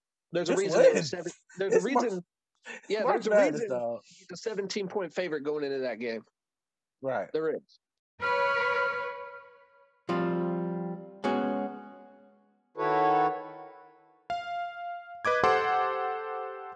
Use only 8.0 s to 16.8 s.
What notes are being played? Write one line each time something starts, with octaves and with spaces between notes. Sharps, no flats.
B4 C#5 F6
F3 G3 C4 F4
G#3 B3 C#4 F#4
D#3 E4 F#4 A4 B4 C#5
F5
B4 D#5 D6 G#6
G4 A4 C5 F#5 C6 D6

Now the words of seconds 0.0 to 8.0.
There's a reason. win. there's a seven- There's It's a reason. Yeah, March there's a reason. dog. He's a 17 point favorite going into that game. Right. There is,